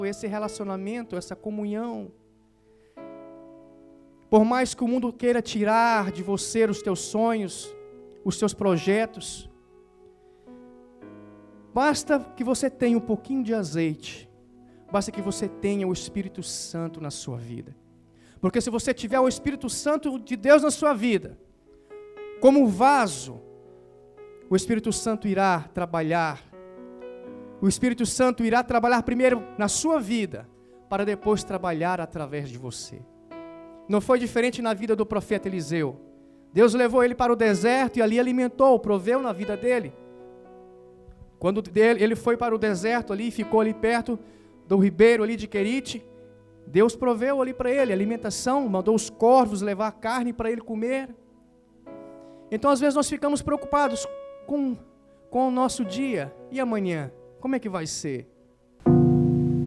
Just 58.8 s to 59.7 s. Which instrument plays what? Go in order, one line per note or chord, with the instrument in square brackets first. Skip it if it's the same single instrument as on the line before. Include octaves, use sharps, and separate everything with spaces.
[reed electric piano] F#2 B2 D3 F3 B3 F4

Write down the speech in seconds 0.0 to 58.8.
esse relacionamento, essa comunhão. Por mais que o mundo queira tirar de você os teus sonhos, os seus projetos, basta que você tenha um pouquinho de azeite, basta que você tenha o Espírito Santo na sua vida. Porque se você tiver o Espírito Santo de Deus na sua vida, como vaso, o Espírito Santo irá trabalhar. O Espírito Santo irá trabalhar primeiro na sua vida, para depois trabalhar através de você. Não foi diferente na vida do profeta Eliseu. Deus levou ele para o deserto e ali alimentou, proveu na vida dele. Quando ele foi para o deserto ali, ficou ali perto do ribeiro ali de Querite, Deus proveu ali para ele alimentação, mandou os corvos levar carne para ele comer. Então, às vezes, nós ficamos preocupados com, com o nosso dia e amanhã. Como é que vai ser?